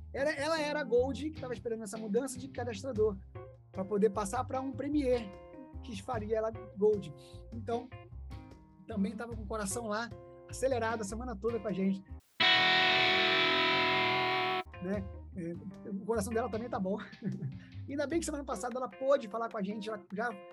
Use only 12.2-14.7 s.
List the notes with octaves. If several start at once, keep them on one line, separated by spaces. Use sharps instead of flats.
E4 F#4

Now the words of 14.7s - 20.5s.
né? É, O coração dela também tá bom. Ainda bem que semana passada ela pôde falar com a gente, ela já,